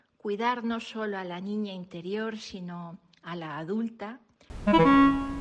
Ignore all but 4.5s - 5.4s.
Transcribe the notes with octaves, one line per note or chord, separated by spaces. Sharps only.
G#3
E4
E3
C#4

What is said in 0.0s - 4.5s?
cuidar no solo a la niña interior, sino a la adulta